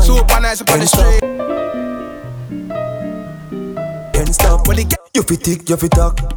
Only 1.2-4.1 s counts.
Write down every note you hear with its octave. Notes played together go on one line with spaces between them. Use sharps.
B3 C5
D5
D4 F4 E5
D#5
B3
D4 F4
B2
F#3 A3 D4
E5
B2 D#5
F#3 A3 D4
D#3
F#3 B3 D#4 G4
D#3 E5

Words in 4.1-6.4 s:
can't stop. When You fit tick, you fit talk.